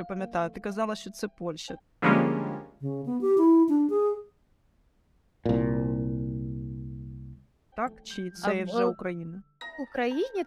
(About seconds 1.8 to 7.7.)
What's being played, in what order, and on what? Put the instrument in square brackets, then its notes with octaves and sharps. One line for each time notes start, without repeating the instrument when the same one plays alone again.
[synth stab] D3 F3 G3 G#3 A#3 C#4
[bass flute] C#3
B3
G4
E4
D4
G#4
[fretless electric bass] C2 A#2